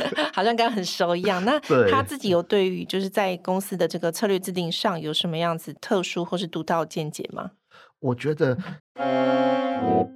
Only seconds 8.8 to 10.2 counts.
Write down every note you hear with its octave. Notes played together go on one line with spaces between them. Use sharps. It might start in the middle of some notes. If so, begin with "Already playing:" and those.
C3 C4 C#4 F5
F#2 A2 B3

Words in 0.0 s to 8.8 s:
好像刚刚很熟一样。那他自己有对于就是在公司的这个策略制定上有什么样子特殊或是独到见解吗？我觉得